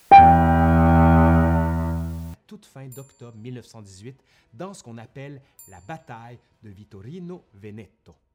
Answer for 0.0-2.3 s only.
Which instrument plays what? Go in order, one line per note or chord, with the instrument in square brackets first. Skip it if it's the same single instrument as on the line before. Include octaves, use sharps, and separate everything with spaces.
[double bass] E2 [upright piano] G5